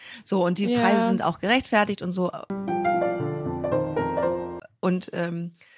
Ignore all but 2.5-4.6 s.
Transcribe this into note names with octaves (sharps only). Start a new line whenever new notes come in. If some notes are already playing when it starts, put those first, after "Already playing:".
Already playing: G3
F3 G5
F5
F3
D5
D3
F2
D5
D#3 C5
F2 A#4
D5
F3 C5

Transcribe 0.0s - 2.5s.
so und die ja. Preise sind auch gerechtfertigt und so